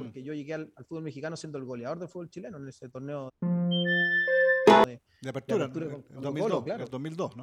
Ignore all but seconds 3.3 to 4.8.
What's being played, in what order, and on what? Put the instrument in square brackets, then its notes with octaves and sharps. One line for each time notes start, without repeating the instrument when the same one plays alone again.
[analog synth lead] F3
[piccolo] G7
A6
[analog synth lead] C5
[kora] A3 [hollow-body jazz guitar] G#4 B4 [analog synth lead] A#5